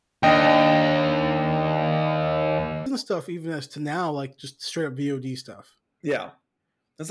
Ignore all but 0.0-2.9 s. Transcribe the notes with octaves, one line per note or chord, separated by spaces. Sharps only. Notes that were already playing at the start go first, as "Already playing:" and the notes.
D#2 D4 D#5 G5